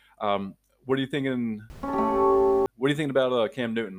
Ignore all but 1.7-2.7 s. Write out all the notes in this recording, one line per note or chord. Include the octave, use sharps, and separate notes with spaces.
C#4
A4
G4
A3